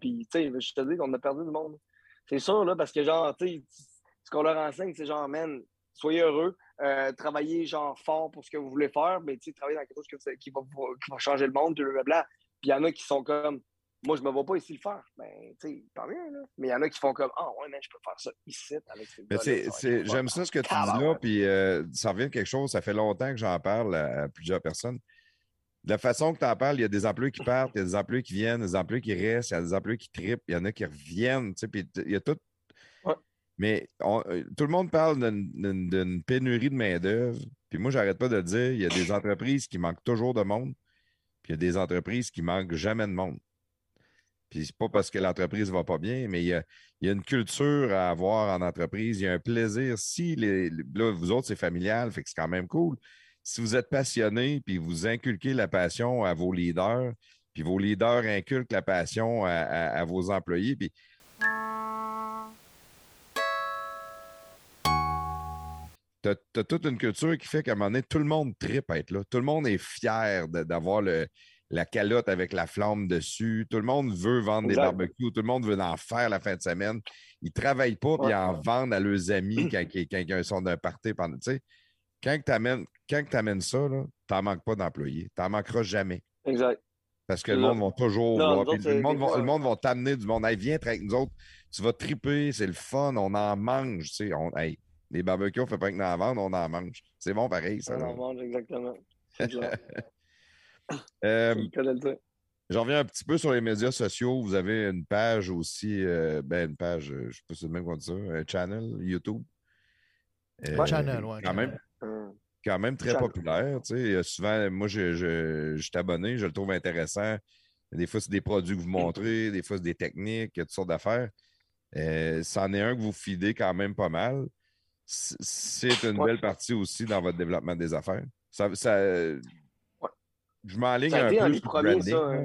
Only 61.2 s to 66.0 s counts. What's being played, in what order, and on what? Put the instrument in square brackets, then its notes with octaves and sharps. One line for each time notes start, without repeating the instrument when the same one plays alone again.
[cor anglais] A3 [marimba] G#6 A6
[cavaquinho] C#5 E5
[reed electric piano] D#2 F#5 G#5 [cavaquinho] C#6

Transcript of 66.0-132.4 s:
tu as, toute une culture qui fait qu'à un moment donné, tout le monde tripe à être là. Tout le monde est fier d'avoir le, la calotte avec la flamme dessus. Tout le monde veut vendre des barbecues. Tout le monde veut en faire la fin de semaine. Ils ne travaillent pas puis ils en vendent à leurs amis quand, ils sont d'un party. Pendant, quand tu amènes, ça, tu n'en manques pas d'employés. Tu n'en manqueras jamais. Exact. Parce que le monde va toujours. le, monde va, le monde va t'amener du monde. Hey, viens avec nous autres. Tu vas triper, c'est le fun, on en mange. On, les barbecues, on ne fait pas que en vendre, on en mange. C'est bon pareil, ça. On en mange, exactement. Euh, J'en reviens un petit peu sur les médias sociaux. Vous avez une page aussi, euh, ben une page, euh, je ne sais pas si c'est le même qu'on dit ça, un channel YouTube. channel, Quand même, quand même très populaire. Tu sais, souvent, moi, je, je, je, suis abonné, je le trouve intéressant. Des fois, c'est des produits que vous montrez, des fois, c'est des techniques, il y a toutes sortes d'affaires. c'en est un que vous fidez quand même pas mal. c'est une Ouais. belle partie aussi dans votre développement des affaires. Ça, ça- Je m'enligne un peu sur le branding, ça, euh.